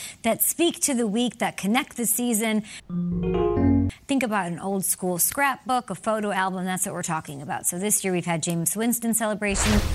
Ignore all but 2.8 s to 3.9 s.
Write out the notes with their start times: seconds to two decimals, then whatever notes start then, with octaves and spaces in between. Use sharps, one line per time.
2.90 F3
3.12 G#1
3.23 F#4 A#4
3.34 G#1 F4 G#4
3.57 F#2 A#3 C#4